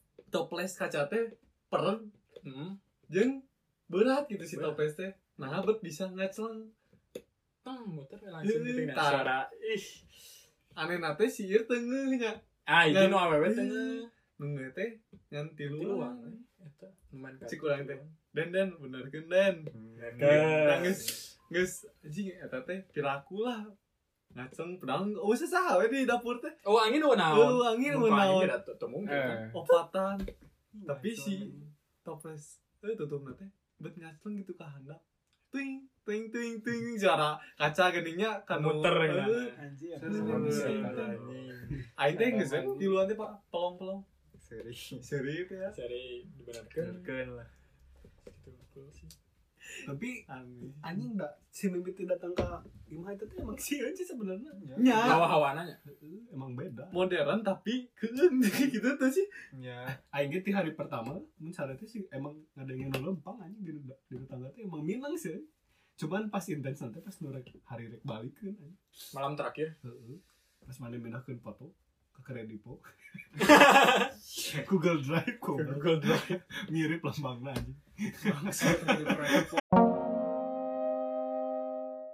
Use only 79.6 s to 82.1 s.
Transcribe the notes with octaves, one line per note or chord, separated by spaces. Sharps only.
F#3 A#3 C4 D#5